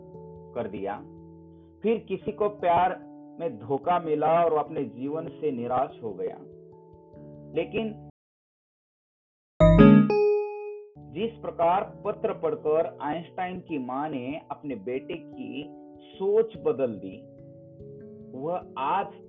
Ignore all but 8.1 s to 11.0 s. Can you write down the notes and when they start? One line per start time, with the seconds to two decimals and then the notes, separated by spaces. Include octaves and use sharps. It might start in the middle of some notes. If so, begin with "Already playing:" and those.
9.60 G1 E3 D#5
9.78 D3 G#3 A#3 C#4
10.10 G#4